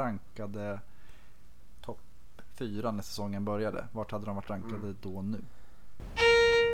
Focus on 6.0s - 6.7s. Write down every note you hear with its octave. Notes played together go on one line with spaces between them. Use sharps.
A#4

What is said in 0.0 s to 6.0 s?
rankade topp fyra när säsongen började. Vart hade de varit rankade Mm. då nu?